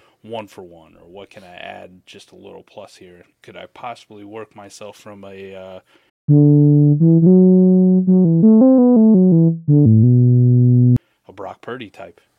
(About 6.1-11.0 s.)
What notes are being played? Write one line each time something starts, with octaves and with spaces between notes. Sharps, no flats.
D3
E3
E3
F#3
F#3
E3
A3
C4
B3
A3
F#3
E3
D3
A2
B2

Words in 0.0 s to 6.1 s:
one for one, or what can I add just a little plus here? Could I possibly work myself from a uh,